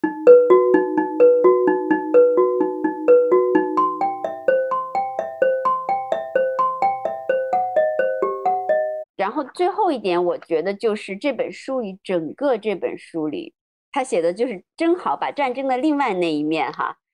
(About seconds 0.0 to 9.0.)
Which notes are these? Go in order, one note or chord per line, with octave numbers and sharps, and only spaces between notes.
D#4
B4
F#4
D#4
D#4
B4
F#4
D#4
D#4
B4
F#4
D#4
D#4
B4
F#4
D#4
C6
G5
E5
C5
C6
G5
E5
C5
C6
G5
E5
C5
C6
G5
E5
C5
F#5
D#5
C5
G4
F#5
D#5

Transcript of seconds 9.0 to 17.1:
然后最后一点，我觉得就是这本书里整个这本书里，他写的就是正好把战争的另外那一面哈。